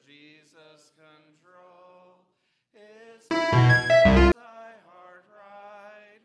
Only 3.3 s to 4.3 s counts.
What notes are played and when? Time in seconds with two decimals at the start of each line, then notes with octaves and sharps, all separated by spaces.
3.31 E4
3.52 B2
3.69 G#6
3.90 E5
4.05 C2
4.17 F4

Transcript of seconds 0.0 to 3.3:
Jesus' control? Is